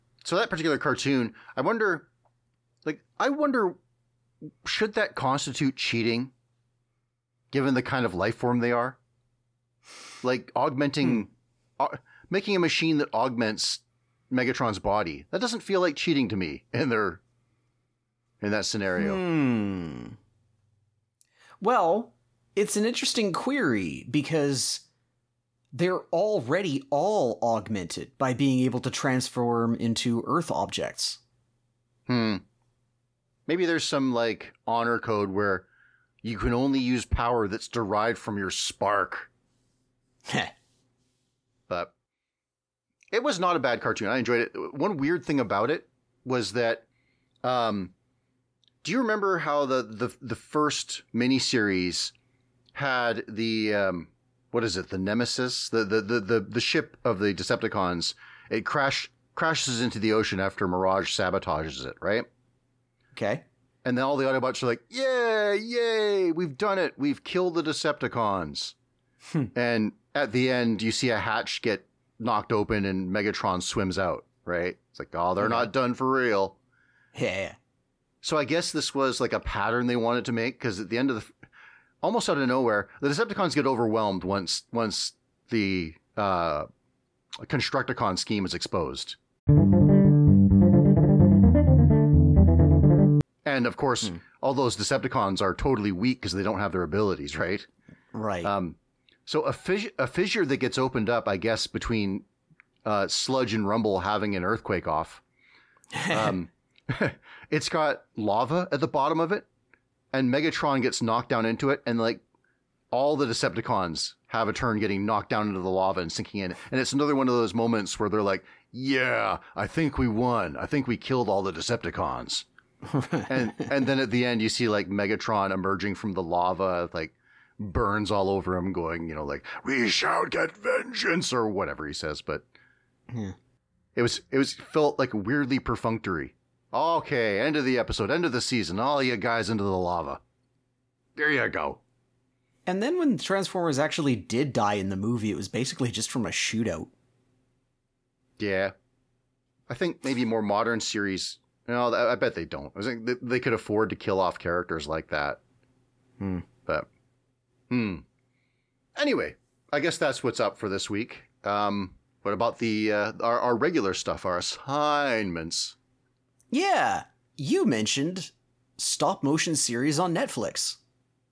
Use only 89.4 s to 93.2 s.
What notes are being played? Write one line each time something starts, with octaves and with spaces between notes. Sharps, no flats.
D3
G2 E3
F3
D3
G3
D3
G2
G2
F3
D3 F3
G3
D3 E3
F3
G3
G2 F3
E3
E2 A#3
D4
D3 C4
A#3
D3 A3
E2
E2 G3
E3
D3 E3
E3
D3 G3
F3
G3